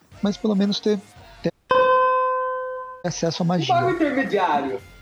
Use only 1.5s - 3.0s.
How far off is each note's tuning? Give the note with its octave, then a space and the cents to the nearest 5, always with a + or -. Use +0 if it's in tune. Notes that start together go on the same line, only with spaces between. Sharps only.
C5 -35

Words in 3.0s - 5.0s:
acesso à magia. Um mago intermediário.